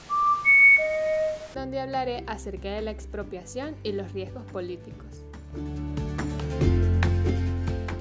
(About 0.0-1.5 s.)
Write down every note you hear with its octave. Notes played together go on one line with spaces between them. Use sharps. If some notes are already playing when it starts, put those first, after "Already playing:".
D6
C#7
D#5